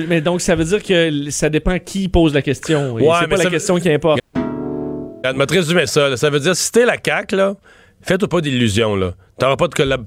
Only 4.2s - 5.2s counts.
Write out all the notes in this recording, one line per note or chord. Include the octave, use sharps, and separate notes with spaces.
D1 G#2 B2 D3 F#3 B3 C4 E4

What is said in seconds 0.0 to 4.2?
Mais donc, ça veut dire que ça dépend qui pose la question. Ouais, c'est pas la question qui importe.